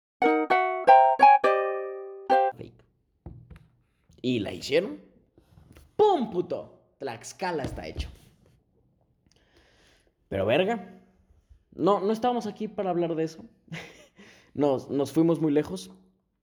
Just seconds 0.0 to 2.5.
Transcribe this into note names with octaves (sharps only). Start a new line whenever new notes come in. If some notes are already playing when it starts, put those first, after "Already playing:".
D#4 A#4 F#5
F#4 E5 F#5
C5 E5 G5 A#5
C#5 G5 G#5
G4 C5 D5 D#5
G4 C5 F5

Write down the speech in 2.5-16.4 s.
fake. Y la hicieron. ¡Pum, puto! Tlaxcala está hecho. Pero verga. No, no estábamos aquí para hablar de eso. Nos, nos fuimos muy lejos.